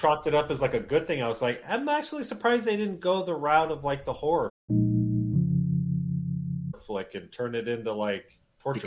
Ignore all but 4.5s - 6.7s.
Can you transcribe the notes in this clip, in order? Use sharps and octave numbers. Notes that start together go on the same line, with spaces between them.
C2 A#2 F3 G#3 D#4
F2 C#3 F3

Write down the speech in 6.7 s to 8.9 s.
flick and turn it into like torture.